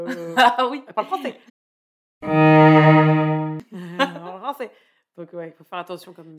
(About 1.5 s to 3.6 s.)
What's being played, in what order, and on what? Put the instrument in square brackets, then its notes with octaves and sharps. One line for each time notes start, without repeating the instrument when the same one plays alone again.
[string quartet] D#3